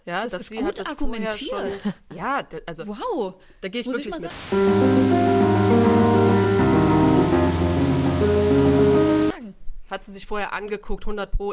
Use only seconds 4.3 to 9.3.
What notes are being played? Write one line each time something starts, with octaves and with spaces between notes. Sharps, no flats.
G3
G#2
C4
C4
F4
G3
G#2
G3
A#3
G#2
G#2
G3
G3
G3
C2
D#3
D#3
C3
F3
F2
F2
F2
C#3
C#3
F2
G#3
G#3
C#3
F2
G#3
D#4
D#4